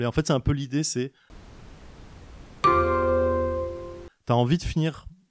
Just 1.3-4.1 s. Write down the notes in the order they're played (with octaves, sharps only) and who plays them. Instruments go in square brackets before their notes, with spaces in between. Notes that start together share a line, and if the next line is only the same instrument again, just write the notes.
[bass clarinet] E2 [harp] F4 G4 [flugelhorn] C5 [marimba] D6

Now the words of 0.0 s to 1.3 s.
Et en fait, c'est un peu l'idée, c'est